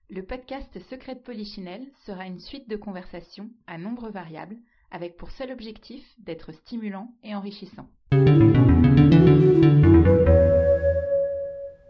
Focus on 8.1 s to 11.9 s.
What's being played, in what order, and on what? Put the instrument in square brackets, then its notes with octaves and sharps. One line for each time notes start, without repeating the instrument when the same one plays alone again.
[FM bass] C#3 [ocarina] G4
[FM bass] D3
[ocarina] E4
[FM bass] A2
[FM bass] B2 [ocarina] C#4
[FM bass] E2 [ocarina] C#4
[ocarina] B3
[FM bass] C#3
[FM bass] D3 [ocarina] D4
[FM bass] E3 [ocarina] E4
[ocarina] F#4
[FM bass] D3
[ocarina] F#4
E4
[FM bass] D3
[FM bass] F#2 [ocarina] E4
[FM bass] E2
[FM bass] F#2 [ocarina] B4
[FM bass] E2 [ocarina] C#5